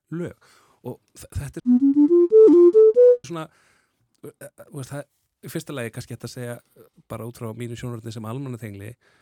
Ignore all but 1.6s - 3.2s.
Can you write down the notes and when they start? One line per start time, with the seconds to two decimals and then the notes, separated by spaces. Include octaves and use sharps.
1.66 B3
1.81 C#4
1.95 D4
2.09 F4
2.31 A4
2.48 D4
2.53 F4
2.74 A4
2.96 B4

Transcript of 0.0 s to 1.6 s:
lög. Og þetta